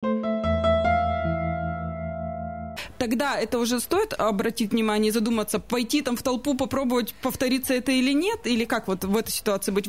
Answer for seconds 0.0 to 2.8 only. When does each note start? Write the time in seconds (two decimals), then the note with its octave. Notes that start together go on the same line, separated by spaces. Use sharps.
0.03 A3 C5
0.23 E5
0.44 E2 E5
0.64 E5
0.84 E2 F5
1.25 E3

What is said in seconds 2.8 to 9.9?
тогда это уже стоит обратить внимание и задуматься, пойти там в толпу, попробовать повториться это или нет, или как вот в этой ситуации быть.